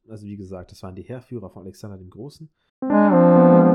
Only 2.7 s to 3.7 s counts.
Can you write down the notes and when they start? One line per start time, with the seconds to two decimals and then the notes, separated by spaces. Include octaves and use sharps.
2.82 C4
2.90 G#3 D4
3.13 F3 C4
3.36 B3
3.52 G#3